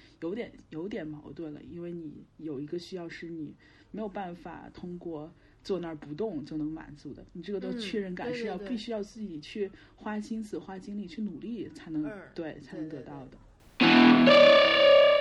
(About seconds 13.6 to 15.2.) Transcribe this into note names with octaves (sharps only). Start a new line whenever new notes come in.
B2 E3
C#5 D5